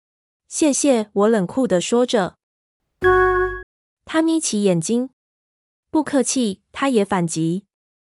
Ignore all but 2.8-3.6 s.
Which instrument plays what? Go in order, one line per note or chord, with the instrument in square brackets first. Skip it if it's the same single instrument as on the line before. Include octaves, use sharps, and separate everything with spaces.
[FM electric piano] G1 G#6 [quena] F#4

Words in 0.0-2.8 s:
谢谢，我冷酷的说着。